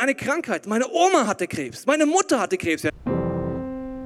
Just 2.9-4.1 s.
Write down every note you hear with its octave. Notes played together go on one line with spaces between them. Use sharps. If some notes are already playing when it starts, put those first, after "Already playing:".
F1 F2 E3 G3 C4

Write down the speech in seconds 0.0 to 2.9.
eine Krankheit. Meine Oma hatte Krebs, meine Mutter hatte Krebs. Ja,